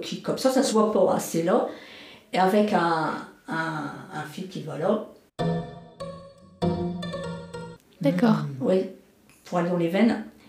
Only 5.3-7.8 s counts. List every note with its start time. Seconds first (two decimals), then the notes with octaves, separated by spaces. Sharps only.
5.39 C#3 E3 A#3 D5
6.00 C#5
6.62 G2 F3 A#3
7.03 D5
7.13 C#5
7.24 A#4
7.54 A#4